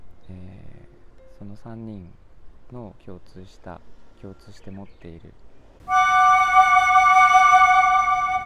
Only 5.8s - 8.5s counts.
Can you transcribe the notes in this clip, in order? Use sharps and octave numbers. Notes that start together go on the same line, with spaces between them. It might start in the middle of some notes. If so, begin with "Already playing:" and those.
F#5 D6